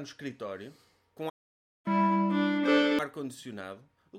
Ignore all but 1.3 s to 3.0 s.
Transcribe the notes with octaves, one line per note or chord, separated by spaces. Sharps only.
G3 E4
D4
D4 A4 C5